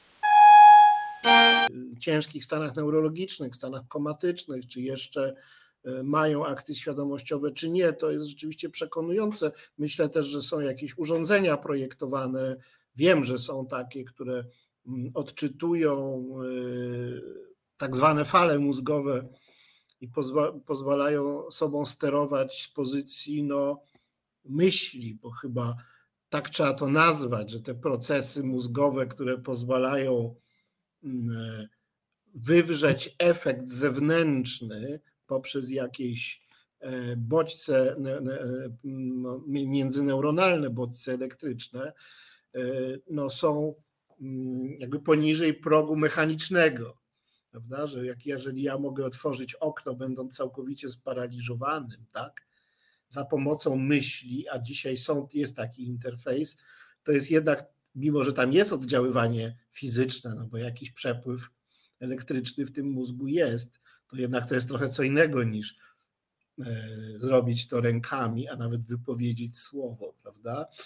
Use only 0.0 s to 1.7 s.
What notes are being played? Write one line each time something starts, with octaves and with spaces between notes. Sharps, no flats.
G#5
A#3 G5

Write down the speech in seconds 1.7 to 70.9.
ciężkich stanach neurologicznych, stanach komatycznych, czy jeszcze e, mają akty świadomościowe, czy nie, to jest rzeczywiście przekonujące. Myślę też, że są jakieś urządzenia projektowane, wiem, że są takie, które mm, odczytują tak zwane fale mózgowe, i pozwa, pozwalają sobą sterować z pozycji no, myśli, bo chyba tak trzeba to nazwać, że te procesy mózgowe, które pozwalają mm, wywrzeć efekt zewnętrzny poprzez jakieś e, bodźce no, międzyneuronalne, bodźce elektryczne, e, no, są mm, jakby poniżej progu mechanicznego prawda? Że jak jeżeli ja mogę otworzyć okno, będąc całkowicie sparaliżowanym, tak? Za pomocą myśli, a dzisiaj są, jest taki interfejs, to jest jednak, mimo że tam jest oddziaływanie fizyczne, no bo jakiś przepływ elektryczny w tym mózgu jest, to jednak to jest trochę co innego niż zrobić to rękami, a nawet wypowiedzieć słowo, prawda?